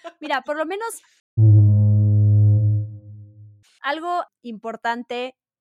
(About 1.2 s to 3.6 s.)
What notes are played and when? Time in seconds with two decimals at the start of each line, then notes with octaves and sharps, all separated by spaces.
1.37 A2
1.47 G#2